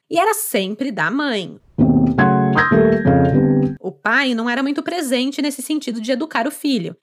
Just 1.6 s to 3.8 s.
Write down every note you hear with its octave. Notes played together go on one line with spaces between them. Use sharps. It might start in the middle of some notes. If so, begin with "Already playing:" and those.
D#2 B2 A3 C4
C#3 F#3 A3 F#5 C6 G#6
C6 D#6 E6 G6 G#6 A#6
D#1 A3 G4 A4 A#4 E5
F2 C#3 A4 F5
D3 G3 B3 C4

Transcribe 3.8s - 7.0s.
O pai não era muito presente nesse sentido de educar o filho.